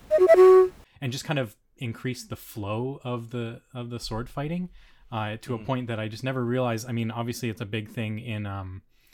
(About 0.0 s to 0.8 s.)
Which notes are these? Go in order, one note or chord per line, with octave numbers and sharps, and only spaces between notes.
D#5
F#4
E5
F#4